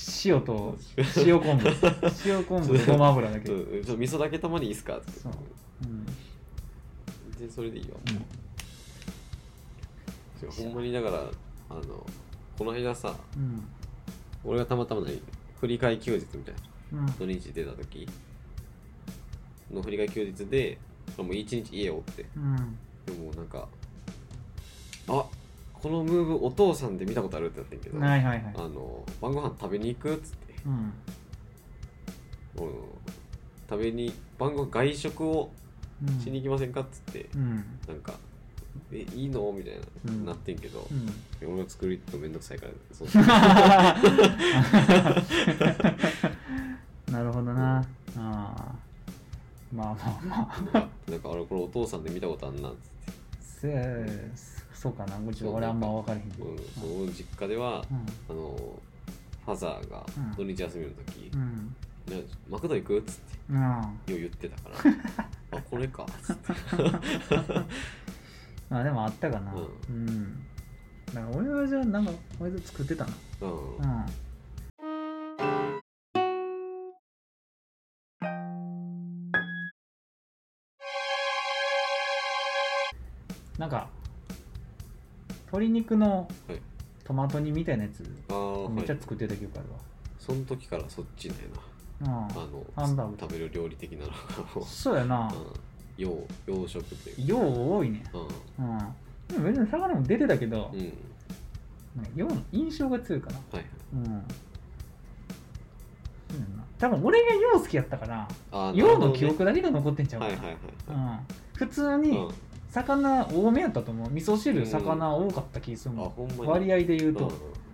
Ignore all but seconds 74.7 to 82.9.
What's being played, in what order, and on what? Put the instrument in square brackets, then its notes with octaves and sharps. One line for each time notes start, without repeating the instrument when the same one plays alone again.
[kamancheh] D#4
[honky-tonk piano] F1 D3 E7 [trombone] G4 [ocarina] G#4 [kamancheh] B5
[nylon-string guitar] F#4
[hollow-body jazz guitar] F3 D#5 G5
[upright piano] G#6
[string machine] C#5 G5 G#5 C6